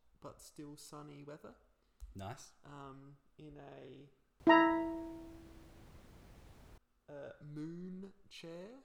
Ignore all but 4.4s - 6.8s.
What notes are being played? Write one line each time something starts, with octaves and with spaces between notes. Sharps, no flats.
E4 A#5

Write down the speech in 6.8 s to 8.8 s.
uh, moon chair,